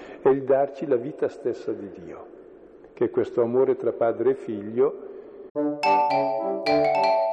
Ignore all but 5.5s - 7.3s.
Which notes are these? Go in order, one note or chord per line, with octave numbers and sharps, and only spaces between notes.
D3
G3 B3 D4 F#5 A5
C#3 E5 G5
G3 C#4 E4
D3 E5 G5
F#5
G3 C#4 A5
E5 G5